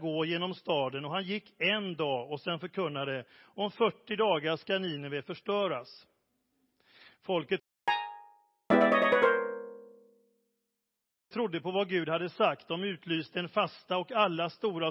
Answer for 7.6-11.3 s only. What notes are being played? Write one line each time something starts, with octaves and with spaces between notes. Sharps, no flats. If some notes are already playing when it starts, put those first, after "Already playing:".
G#5 A#5
G#3 B3 E4 G4 D5 E5
D5 E5
C#5 D#5
C#5 D#5
B4 C#5
A#4 C5